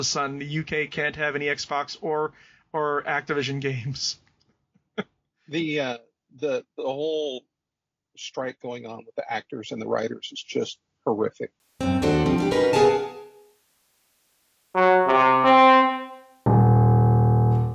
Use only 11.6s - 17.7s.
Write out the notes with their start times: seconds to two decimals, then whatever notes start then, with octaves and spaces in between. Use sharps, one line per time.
11.81 F#2 C4
12.02 D#2 D4 F#4 A4 C5
12.26 F3 G3 C4
12.38 G3 D4 G4
12.51 C#4 D#4 F#4 A#4 B4
12.73 B3 G#4 A#4 F5 G#5 A5
14.75 F#3
15.07 C3
15.44 C4
16.46 D#1